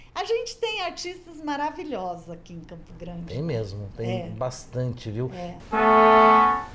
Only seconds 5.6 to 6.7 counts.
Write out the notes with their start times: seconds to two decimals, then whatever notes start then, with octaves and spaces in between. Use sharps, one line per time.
5.73 A3 B3 C#4 A4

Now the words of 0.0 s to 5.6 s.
A gente tem artistas maravilhosos aqui em Campo Grande. Tem mesmo, tem é. bastante, viu? É.